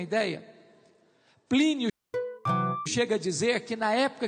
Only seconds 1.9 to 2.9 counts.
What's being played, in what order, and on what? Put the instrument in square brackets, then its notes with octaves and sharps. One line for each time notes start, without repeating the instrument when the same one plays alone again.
[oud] B4
[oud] C3 E3 F#3 [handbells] D6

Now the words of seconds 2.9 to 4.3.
chega a dizer que na época